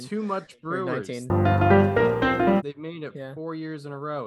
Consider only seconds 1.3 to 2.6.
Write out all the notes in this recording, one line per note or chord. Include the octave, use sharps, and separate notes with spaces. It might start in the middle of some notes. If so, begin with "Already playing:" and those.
Already playing: G1 G2 F3
F4
F4
G3 G4
A#1 A#2 F3 A#3 A#4
C4 C5
F4
G3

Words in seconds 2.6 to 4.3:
They've made it Yeah. four years in a row.